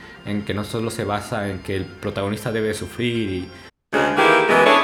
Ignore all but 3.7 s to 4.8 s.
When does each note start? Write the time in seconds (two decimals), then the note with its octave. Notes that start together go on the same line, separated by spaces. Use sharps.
3.93 D2 C#3 G#3
4.17 D#3 E3 A#3 E4 G4 G#4
4.49 F#2 B2 E3 G#3
4.66 C#4 D4 E4 G#4 A4 C#5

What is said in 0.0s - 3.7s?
en, que no solo se basa en que el protagonista debe sufrir y,